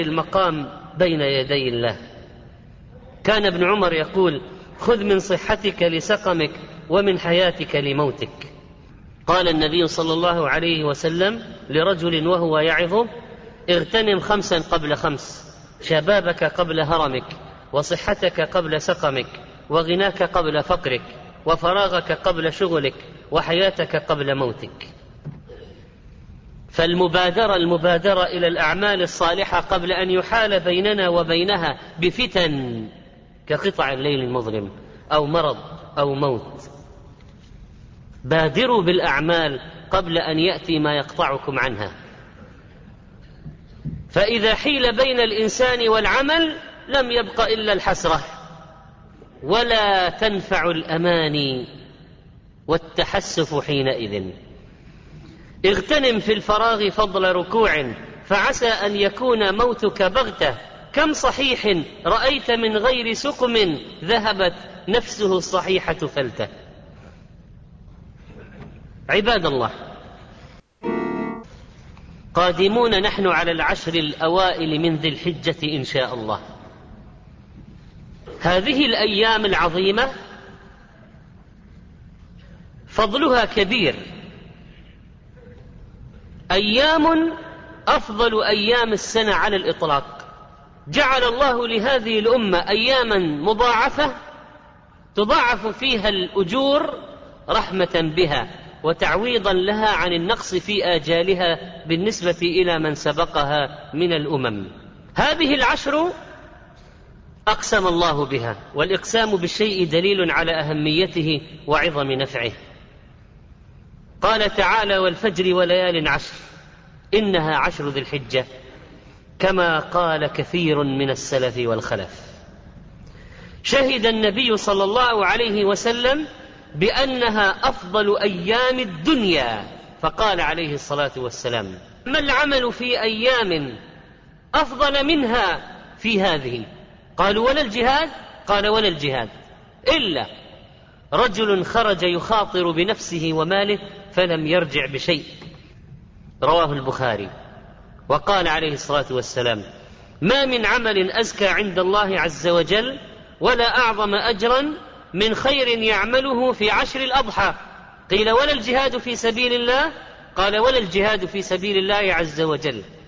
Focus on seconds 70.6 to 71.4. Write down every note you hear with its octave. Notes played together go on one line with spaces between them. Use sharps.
D1 A3 A#3 F4 F#4 A#4